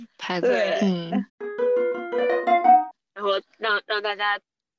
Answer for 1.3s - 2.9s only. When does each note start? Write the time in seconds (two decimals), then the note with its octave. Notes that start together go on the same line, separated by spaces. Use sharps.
1.40 G#4
1.58 B4
1.76 F4
1.94 F4
2.12 B4
2.18 D5
2.29 F4 D#5
2.47 F4 F5
2.64 D#4 F#5